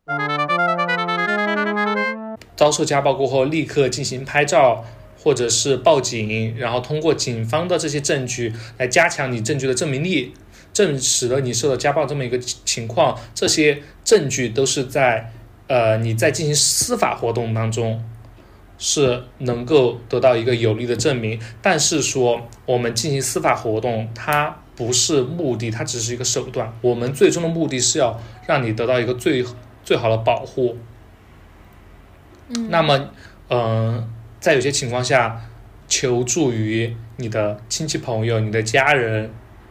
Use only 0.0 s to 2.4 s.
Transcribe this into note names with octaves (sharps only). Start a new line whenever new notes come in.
D3 F5
G#4
A4
D5
F3 D5
F5
E5
D5
B4
A4
A4
G#4
G#3 F4
G#4
E4
D4
E4
G#4
A4
C5
A3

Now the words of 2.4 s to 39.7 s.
遭受家暴过后立刻进行拍照。或者是报警，然后通过警方的这些证据来加强你证据的证明力，证实了你受到家暴这么一个情况。这些证据都是在呃你在进行司法活动当中是能够得到一个有力的证明。但是说我们进行司法活动，它不是目的，它只是一个手段。我们最终的目的是要让你得到一个最最好的保护。嗯，那么，嗯。在有些情况下，求助于你的亲戚朋友、你的家人，